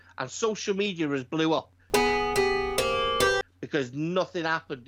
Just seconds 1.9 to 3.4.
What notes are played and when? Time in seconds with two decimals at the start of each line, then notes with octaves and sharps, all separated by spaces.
1.94 B3 G#4
2.36 B3 G4
2.78 A#3 C5
3.20 G4 B4